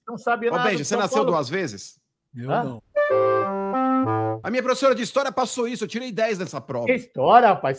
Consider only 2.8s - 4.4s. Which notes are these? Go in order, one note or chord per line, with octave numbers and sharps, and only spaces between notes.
D5
A2 G4 C5
G3
C4
A2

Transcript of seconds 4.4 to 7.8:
A minha professora de história passou isso, eu tirei 10 nessa prova. Que história, rapaz.